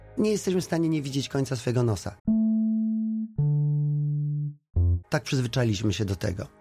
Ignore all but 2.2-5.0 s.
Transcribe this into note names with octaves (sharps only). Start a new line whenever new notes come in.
A3
D3
F2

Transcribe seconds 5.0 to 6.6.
Tak przyzwyczailiśmy się do tego.